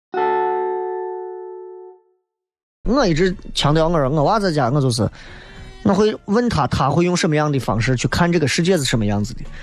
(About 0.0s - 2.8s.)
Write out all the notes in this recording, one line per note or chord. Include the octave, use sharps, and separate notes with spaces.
F#4 A4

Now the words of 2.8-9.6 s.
我一直强调，我说我娃在家，我就是我会问他，他会用什么样的方式去看这个世界是什么样子的，